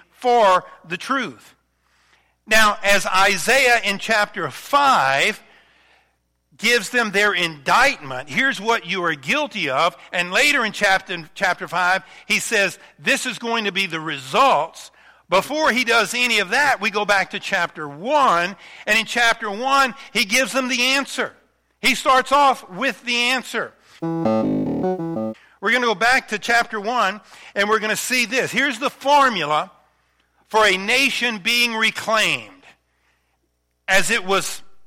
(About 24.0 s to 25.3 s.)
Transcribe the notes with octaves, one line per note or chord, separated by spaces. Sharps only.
E3
A2
G#1
D#1
F#3
E3
A2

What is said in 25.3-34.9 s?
We're going to go back to chapter 1 and we're going to see this. Here's the formula for a nation being reclaimed. As it was